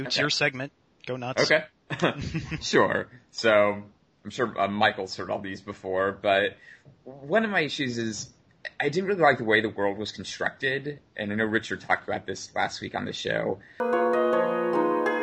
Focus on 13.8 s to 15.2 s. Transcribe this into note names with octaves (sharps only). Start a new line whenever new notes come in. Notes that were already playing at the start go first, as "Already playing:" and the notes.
Already playing: A#3 G#4 B4
F4 C#5
D#5
F3 C#5
G#3 D#4
G#4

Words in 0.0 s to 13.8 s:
It's your segment. Go nuts. Okay. sure. So I'm sure uh, Michael's heard all these before, but one of my issues is I didn't really like the way the world was constructed, and I know Richard talked about this last week on the show.